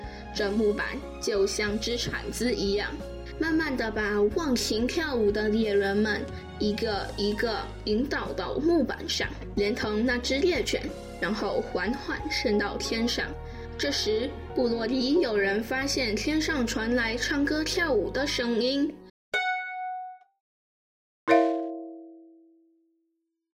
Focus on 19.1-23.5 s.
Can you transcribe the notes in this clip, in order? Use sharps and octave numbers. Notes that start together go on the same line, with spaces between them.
F#5
E4 A#4 C#5 E5 F5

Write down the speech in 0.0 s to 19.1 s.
这木板就像只铲子一样，慢慢地把忘情跳舞的猎人们一个一个引导到木板上，连同那只猎犬，然后缓缓升到天上。这时，部落里有人发现天上传来唱歌跳舞的声音，